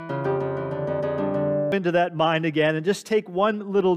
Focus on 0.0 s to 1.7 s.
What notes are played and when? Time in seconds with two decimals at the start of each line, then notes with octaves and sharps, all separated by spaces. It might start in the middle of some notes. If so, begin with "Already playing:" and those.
Already playing: E3
0.09 C#3 F4
0.24 F2 G4
0.40 F2
0.57 E3
0.71 D3
0.87 F2
1.02 F2 G#4
1.18 G3 D4
1.34 D3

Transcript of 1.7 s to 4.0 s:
into that mind again and just take one little